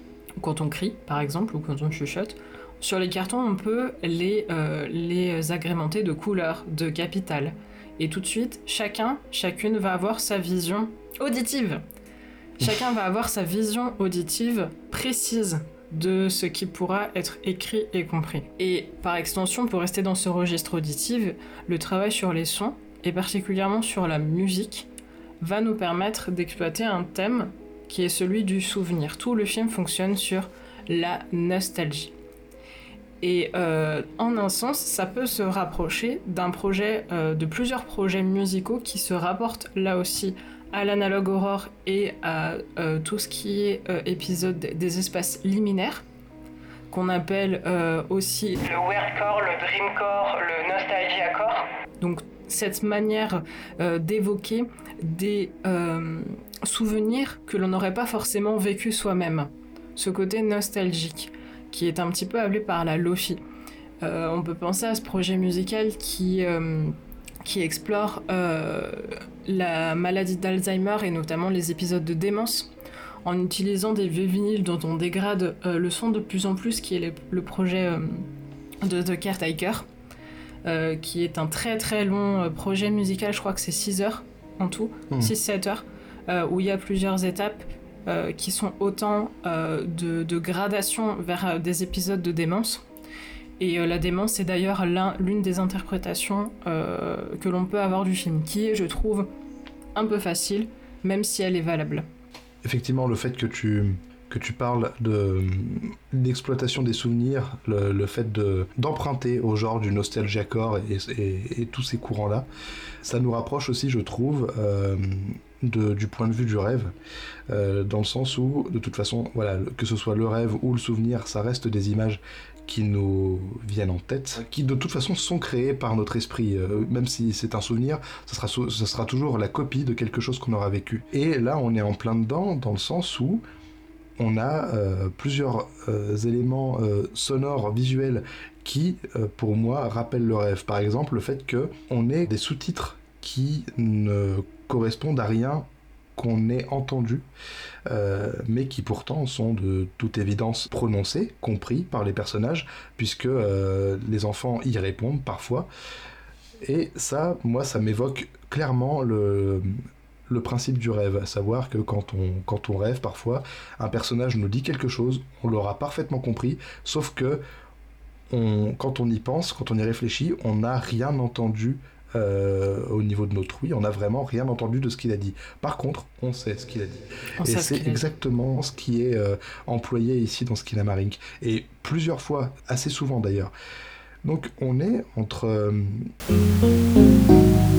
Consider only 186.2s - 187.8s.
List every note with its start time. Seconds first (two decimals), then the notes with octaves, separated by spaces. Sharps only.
186.29 F#2 F3 G#3
186.62 F#2 F3 A#3
186.96 C2 A#2 F#3 G#3 C4
187.29 A#1 G#2 D#3 F#3 D#4 F#4